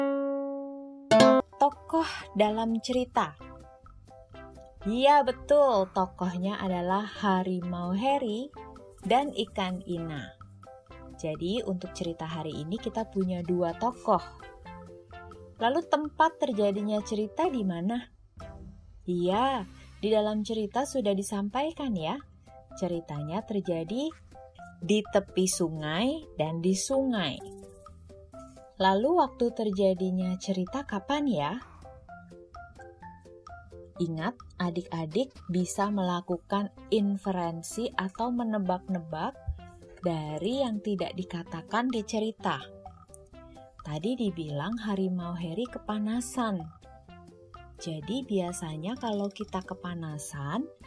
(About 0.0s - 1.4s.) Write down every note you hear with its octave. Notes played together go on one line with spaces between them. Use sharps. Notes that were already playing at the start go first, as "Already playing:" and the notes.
Already playing: C#4
A3
C4